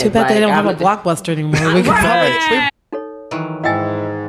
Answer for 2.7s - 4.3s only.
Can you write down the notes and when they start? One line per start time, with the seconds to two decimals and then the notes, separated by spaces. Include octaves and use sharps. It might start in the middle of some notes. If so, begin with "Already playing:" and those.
2.92 D#4 A4 C#5
3.31 D#3 E3 F#3
3.64 G#2 E4 D#5 G5 G#5 A6